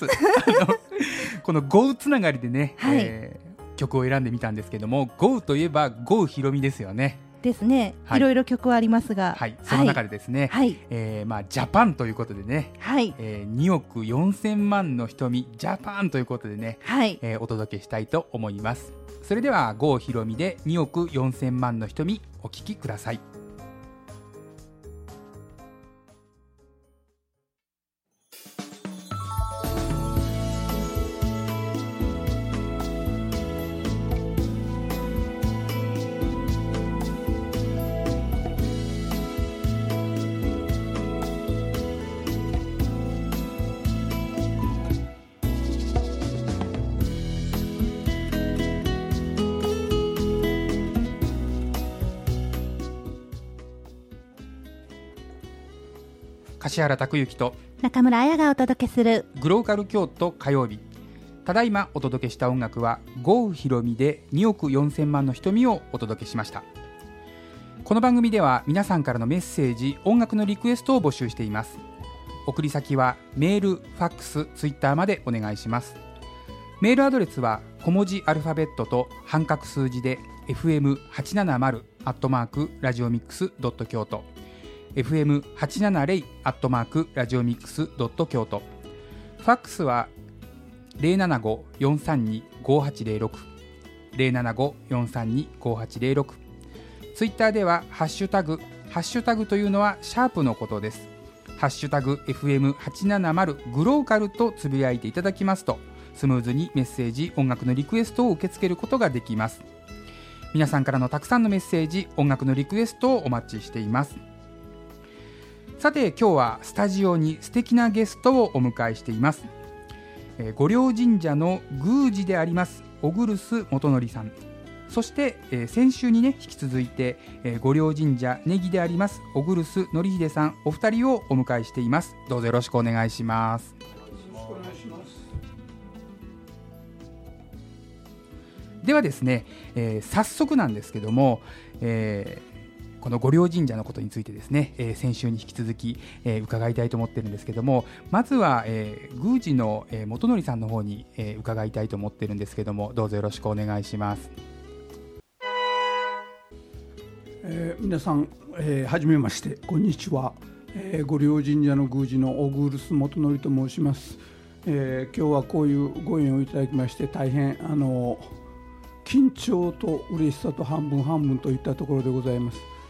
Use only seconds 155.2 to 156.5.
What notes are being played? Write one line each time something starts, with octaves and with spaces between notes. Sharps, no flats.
G#3 B4 B5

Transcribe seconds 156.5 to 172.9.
えー皆さん、えーはじめましてこんにちは、えー、御陵神社の宮司の小栗須元則と申します、えー今日はこういうご縁をいただきまして大変あの緊張と嬉しさと半分半分といったところでございます、